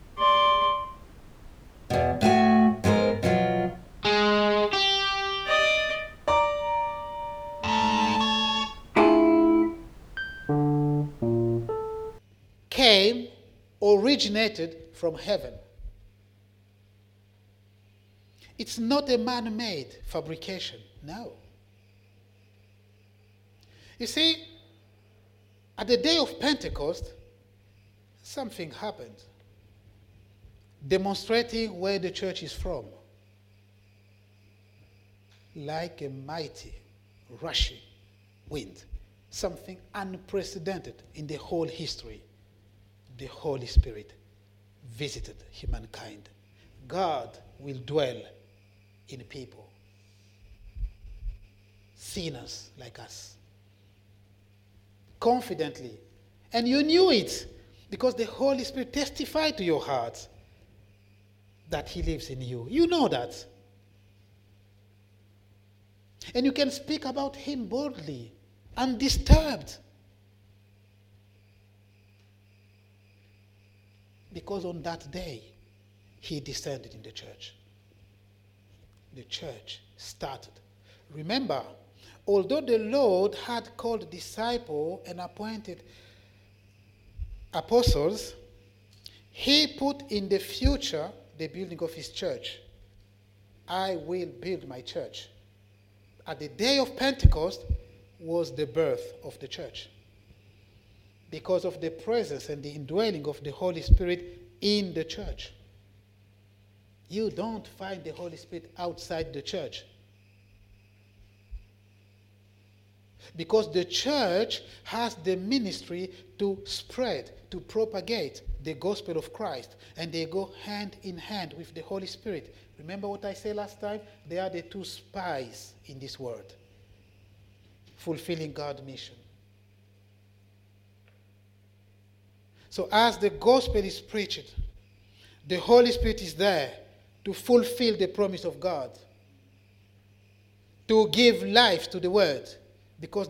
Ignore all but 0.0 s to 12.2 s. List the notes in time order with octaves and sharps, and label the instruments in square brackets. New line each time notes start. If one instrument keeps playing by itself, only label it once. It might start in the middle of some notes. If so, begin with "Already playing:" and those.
[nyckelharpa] D5 C6
[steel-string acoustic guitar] E2 B2
A2 A3 F#4 G#5
G#2 G#3 B3 A#4 C5
B2 F3 F#3 F4
[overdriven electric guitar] G#3
G4
[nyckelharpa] D5 D#5
[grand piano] D5 A#5 D6
[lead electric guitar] F2 G#2 [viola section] A3 A5
[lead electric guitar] C#5
[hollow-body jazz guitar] A2 D4 E4 F4 G#4 G#5
[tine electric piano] G6
D3
A#2
A4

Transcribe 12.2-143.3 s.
came, originated from heaven. It's not a man made fabrication, no. You see, at the day of Pentecost, something happened, demonstrating where the church is from. Like a mighty, rushing wind, something unprecedented in the whole history. The Holy Spirit visited humankind. God will dwell in people, sinners like us confidently. And you knew it because the Holy Spirit testified to your heart that He lives in you. You know that. And you can speak about Him boldly, undisturbed. Because on that day, He descended in the church. The church started. Remember, although the Lord had called disciples and appointed apostles, he put in the future the building of his church. I will build my church. At the day of Pentecost was the birth of the church. Because of the presence and the indwelling of the Holy Spirit in the church. You don't find the Holy Spirit outside the church. Because the church has the ministry to spread, to propagate the gospel of Christ, and they go hand in hand with the Holy Spirit. Remember what I said last time? They are the two spies in this world, fulfilling God's mission. So, as the gospel is preached, the Holy Spirit is there to fulfill the promise of God, to give life to the word because